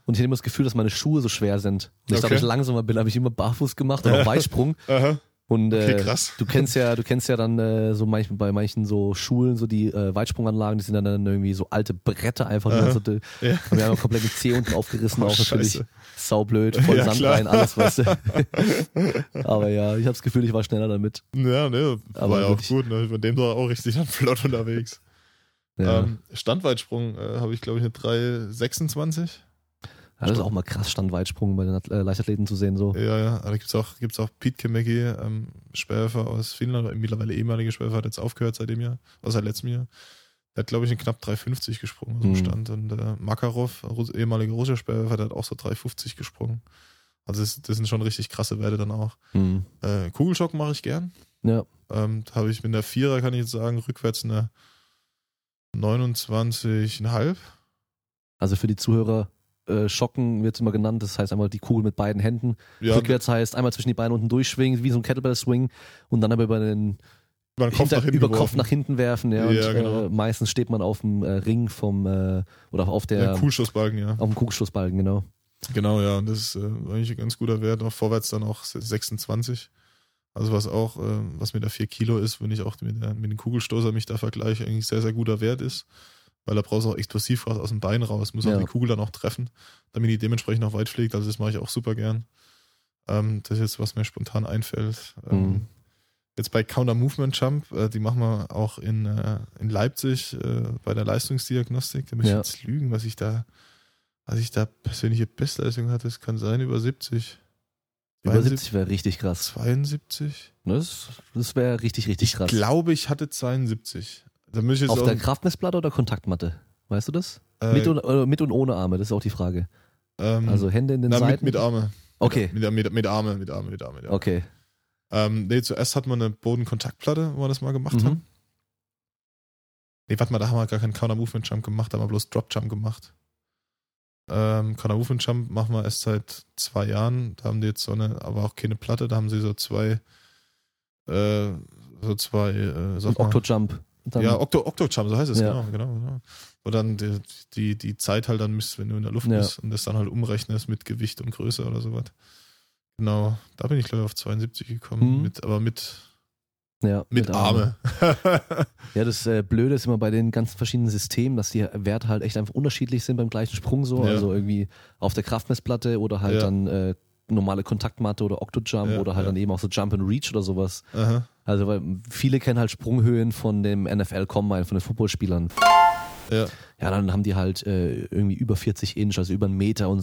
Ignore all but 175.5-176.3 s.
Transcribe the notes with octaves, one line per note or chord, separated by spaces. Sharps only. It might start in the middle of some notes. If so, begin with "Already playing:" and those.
F5 A5 C6 C#6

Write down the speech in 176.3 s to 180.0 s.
ja, Ja, dann haben die halt äh, irgendwie über 40 Inch, also über einen Meter und